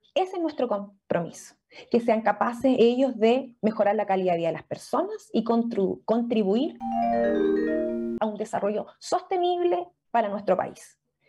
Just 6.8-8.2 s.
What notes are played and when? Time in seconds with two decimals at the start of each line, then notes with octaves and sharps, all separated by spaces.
6.81 A#3 G5
6.92 F5
7.02 G3 D5
7.13 A#4
7.24 D#4 G#4
7.35 G4
7.45 A#3 G#4
7.56 A#4
7.67 F4 D#5
7.89 A#3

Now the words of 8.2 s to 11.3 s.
a un desarrollo sostenible para nuestro país.